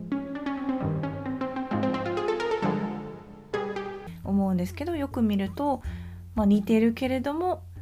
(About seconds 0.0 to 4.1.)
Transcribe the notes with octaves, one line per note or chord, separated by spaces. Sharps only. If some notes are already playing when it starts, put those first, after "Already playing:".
Already playing: A2 F3 G#3
C#4
D4
C#4
C4
C4
G2 D#3 G3
C#4
C4
C4
C4
G#2 F3 G#3 C4
C4
C4
F4
G#4
A4
A#4
A4
G2 D3 F3 G#3 A4
B2 G3 G#4
G4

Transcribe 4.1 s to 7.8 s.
思うんですけどよく見ると、まあ、似てるけれども